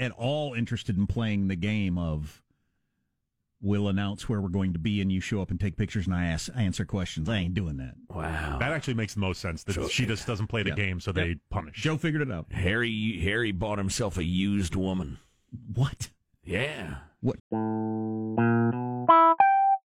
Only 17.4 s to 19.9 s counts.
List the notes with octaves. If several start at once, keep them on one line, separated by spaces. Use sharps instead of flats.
A2
A#2
B2
E4
G5